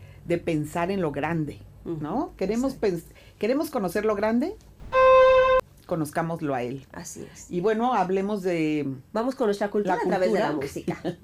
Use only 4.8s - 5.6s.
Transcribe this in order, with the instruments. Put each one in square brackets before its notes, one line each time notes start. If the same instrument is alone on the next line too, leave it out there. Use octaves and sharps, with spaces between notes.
[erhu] C5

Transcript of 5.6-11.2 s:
conozcámoslo a él. Así es. Y bueno, hablemos de... Vamos con nuestra cultura, a través de la música,